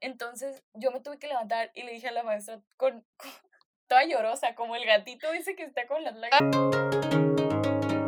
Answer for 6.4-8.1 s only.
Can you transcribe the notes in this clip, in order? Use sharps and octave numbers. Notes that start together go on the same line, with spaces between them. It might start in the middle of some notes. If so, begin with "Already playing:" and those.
Already playing: C#3 C#4 D#5
C5
C#3 A#4
G#4
D#4
D#3 C#4
D#4
G#2
C#4
C#4
G3 D#4